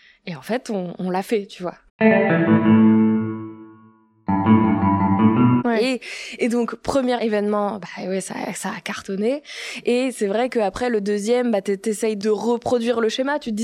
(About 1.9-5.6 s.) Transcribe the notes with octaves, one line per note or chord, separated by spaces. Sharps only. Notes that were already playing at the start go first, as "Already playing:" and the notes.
A3
G3
E3
A2
A2
G2
A2
G2
G2
G2
A2
B2